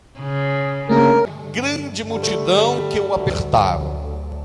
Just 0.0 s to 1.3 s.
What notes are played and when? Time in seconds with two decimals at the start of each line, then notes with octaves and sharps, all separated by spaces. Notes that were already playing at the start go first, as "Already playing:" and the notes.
0.20 C#3
0.89 C#3 A3 A#3 D4 A#4